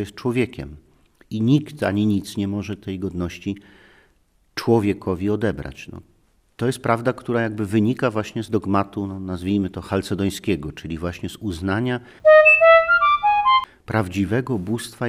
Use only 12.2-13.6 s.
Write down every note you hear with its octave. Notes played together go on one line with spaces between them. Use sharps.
D#5
E7
E5
F6
D6
G#5
C6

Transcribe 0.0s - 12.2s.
jest człowiekiem. I nikt ani nic nie może tej godności człowiekowi odebrać. No, to jest prawda, która jakby wynika właśnie z dogmatu, no, nazwijmy to halcedońskiego, czyli właśnie z uznania